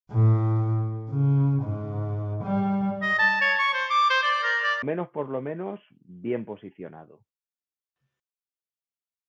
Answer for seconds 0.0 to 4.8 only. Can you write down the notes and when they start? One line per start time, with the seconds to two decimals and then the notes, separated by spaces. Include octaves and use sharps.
0.11 A2
1.10 C#3
1.62 G#2
2.44 G3
3.02 D#5
3.19 A5
3.41 C#5
3.59 C#6
3.74 C5
3.90 D6
4.10 C5
4.23 D5
4.43 A#4
4.64 D5